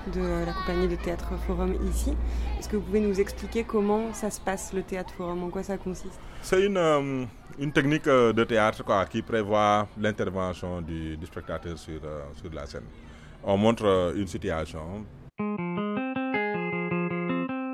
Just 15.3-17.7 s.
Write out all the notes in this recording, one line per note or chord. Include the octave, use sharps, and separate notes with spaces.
G#3
F3
G#3
C4
C4
G#3 G#4
F3
F3
F3
F3
C4
C4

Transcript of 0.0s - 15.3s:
de la compagnie de théâtre Forum ici. Est-ce que vous pouvez nous expliquer comment ça se passe le théâtre Forum, en quoi ça consiste? C'est une, une technique de théâtre quoi, qui prévoit l'intervention du, du, spectateur sur, sur la scène. On montre une situation